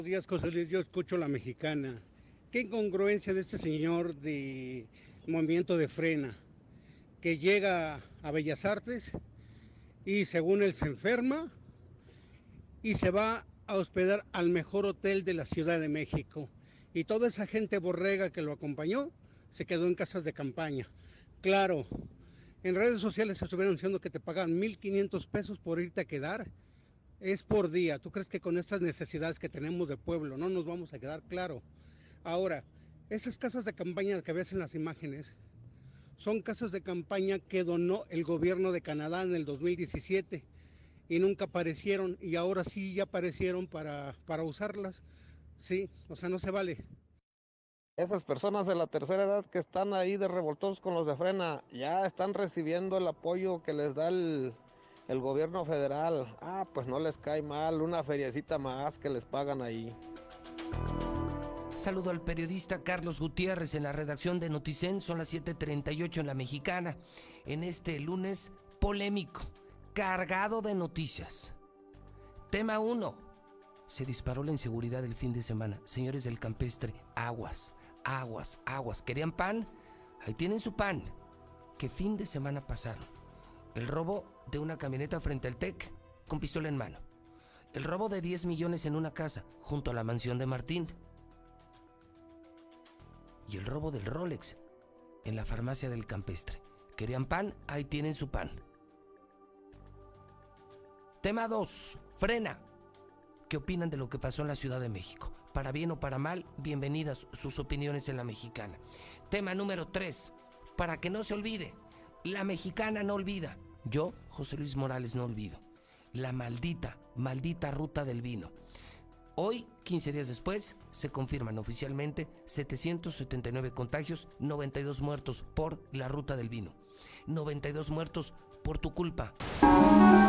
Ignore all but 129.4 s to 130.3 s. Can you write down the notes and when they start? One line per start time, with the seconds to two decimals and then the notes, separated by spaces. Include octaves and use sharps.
129.63 F#1 F#3 D4
129.80 G#3 D#4
129.99 F#4
130.12 E4 G5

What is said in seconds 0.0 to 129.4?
días, José Luis. Yo escucho la mexicana. ¿Qué incongruencia de este señor de movimiento de frena que llega a Bellas Artes y según él se enferma y se va a hospedar al mejor hotel de la Ciudad de México? Y toda esa gente borrega que lo acompañó se quedó en casas de campaña. Claro, en redes sociales estuvieron diciendo que te pagan 1.500 pesos por irte a quedar. Es por día. ¿Tú crees que con estas necesidades que tenemos de pueblo no nos vamos a quedar? Claro. Ahora, esas casas de campaña que ves en las imágenes son casas de campaña que donó el gobierno de Canadá en el 2017 y nunca aparecieron y ahora sí ya aparecieron para, para usarlas. Sí, o sea, no se vale. Esas personas de la tercera edad que están ahí de revoltosos con los de frena, ya están recibiendo el apoyo que les da el, el gobierno federal. Ah, pues no les cae mal, una feriecita más que les pagan ahí. Saludo al periodista Carlos Gutiérrez en la redacción de Noticen, son las 7:38 en la mexicana, en este lunes polémico, cargado de noticias. Tema 1. Se disparó la inseguridad el fin de semana. Señores del campestre, aguas aguas, aguas. ¿Querían pan? Ahí tienen su pan. ¿Qué fin de semana pasaron? El robo de una camioneta frente al TEC con pistola en mano. El robo de 10 millones en una casa junto a la mansión de Martín. Y el robo del Rolex en la farmacia del campestre. ¿Querían pan? Ahí tienen su pan. Tema 2. Frena. ¿Qué opinan de lo que pasó en la Ciudad de México? Para bien o para mal, bienvenidas sus opiniones en la mexicana. Tema número 3. Para que no se olvide, la mexicana no olvida. Yo, José Luis Morales, no olvido. La maldita, maldita ruta del vino. Hoy, 15 días después, se confirman oficialmente 779 contagios, 92 muertos por la ruta del vino. 92 muertos por tu culpa,